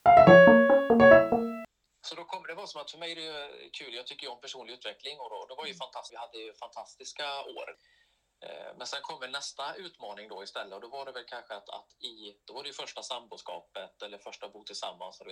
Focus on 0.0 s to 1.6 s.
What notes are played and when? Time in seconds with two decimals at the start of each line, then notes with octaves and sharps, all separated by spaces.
0.06 F5
0.17 E5
0.27 F3 C#5
0.47 A#3
0.70 C#4
0.90 A#3
1.00 C#5
1.11 E4 E5
1.32 A#3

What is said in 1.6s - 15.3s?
Så då kom, det var som att för mig är det kul, jag tycker ju om personlig utveckling och då, det var ju Mm. fantastiskt, vi hade ju fantastiska år. Eh, Men sen kom väl nästa utmaning då istället och då var det väl kanske att, att i, då var det ju första samboskapet eller första bo tillsammans och du